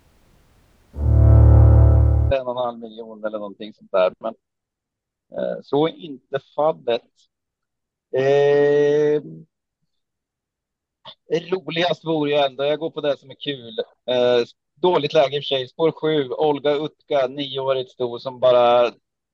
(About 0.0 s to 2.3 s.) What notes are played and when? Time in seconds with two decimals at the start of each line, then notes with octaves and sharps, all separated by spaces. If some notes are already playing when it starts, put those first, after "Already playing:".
0.98 D2 A2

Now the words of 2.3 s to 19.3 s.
en och en halv miljon eller någonting sånt där? Men eh, så är inte fallet. Eh, roligast vore ju ändå, jag går på det som är kul. Eh, dåligt läge i och för sig. Spår 7, Olga Utka, nioårigt sto som bara